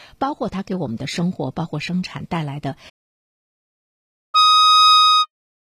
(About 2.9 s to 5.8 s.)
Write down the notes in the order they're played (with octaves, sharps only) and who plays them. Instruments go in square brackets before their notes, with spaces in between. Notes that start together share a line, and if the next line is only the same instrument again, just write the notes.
[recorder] D#6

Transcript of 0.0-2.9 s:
包括它给我们的生活，包括生产带来的